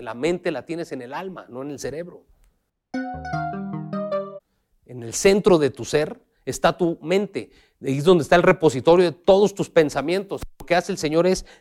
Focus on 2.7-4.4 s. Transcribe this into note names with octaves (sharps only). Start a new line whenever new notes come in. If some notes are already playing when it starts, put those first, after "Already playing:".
C4 F#5
D#2
F#5
D#3 F5
G3
D#3
G3 D#5
G3 D5